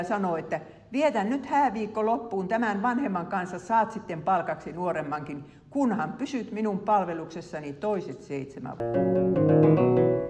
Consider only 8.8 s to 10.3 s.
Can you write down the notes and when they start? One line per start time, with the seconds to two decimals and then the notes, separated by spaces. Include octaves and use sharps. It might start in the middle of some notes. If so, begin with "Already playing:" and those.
Already playing: A#2
8.94 C#3 F#3
9.15 C#3
9.36 G#2 D#3
9.49 A#2
9.63 E3 G#3
9.77 B2 F#3
9.97 E3